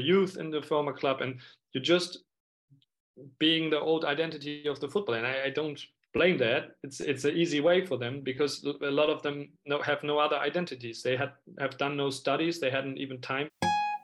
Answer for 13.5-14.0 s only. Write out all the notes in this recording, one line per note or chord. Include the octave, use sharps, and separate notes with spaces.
G#5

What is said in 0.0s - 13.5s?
youth in the former club and you're just being the old identity of the football. And I, I don't blame that. It's it's an easy way for them because a lot of them no, have no other identities. They had have done no studies. They hadn't even time